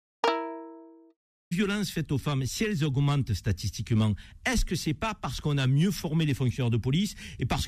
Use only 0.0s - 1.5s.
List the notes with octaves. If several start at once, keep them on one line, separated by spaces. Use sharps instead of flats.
E4 A#4